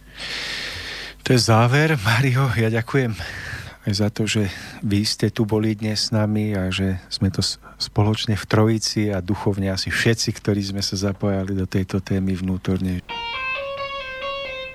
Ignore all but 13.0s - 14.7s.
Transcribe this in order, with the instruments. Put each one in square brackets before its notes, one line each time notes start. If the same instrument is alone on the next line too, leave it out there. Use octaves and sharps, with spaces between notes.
[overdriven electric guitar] A#4
C5
C#5
C#5
C5
C#5
C5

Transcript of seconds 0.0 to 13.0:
To je záver, Mario. Ja ďakujem aj za to, že vy ste tu boli dnes s nami a že sme to spoločne v Trojici a duchovne asi všetci, ktorí sme sa zapojali do tejto témy vnútorne,